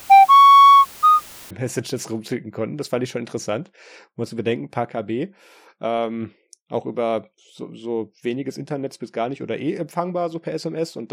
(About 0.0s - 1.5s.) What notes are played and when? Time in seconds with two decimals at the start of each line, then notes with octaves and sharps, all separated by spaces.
0.10 G5
0.29 C#6
1.03 D#6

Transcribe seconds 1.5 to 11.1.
Messages rumschicken konnten. Das fand ich schon interessant. Muss bedenken, paar KB. Ähm, auch über so, so weniges Internet bis gar nicht oder eh empfangbar, so per SMS. Und